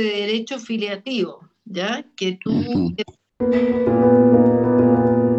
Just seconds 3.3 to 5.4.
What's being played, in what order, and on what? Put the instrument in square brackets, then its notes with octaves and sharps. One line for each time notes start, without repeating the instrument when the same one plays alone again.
[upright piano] A#3 [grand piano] B3
[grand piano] B3
[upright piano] A#2
[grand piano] B3
[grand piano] A#3 [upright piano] D#4
[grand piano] B3
[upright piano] A#2
[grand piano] B3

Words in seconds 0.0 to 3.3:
derecho filiativo, ¿ya? Que tú tienes